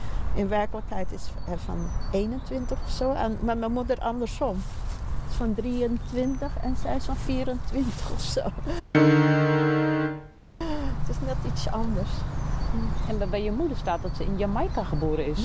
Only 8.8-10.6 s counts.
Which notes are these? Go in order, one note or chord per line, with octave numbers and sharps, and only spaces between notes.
D3 D#3 A4 C#7